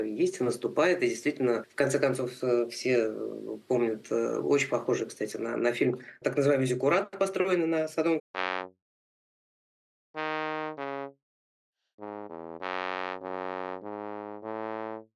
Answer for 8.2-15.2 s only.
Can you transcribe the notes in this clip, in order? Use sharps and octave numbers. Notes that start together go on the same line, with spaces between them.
F#2
D#3
C#3
G#2
E2
F#2
F#2
G#2
A2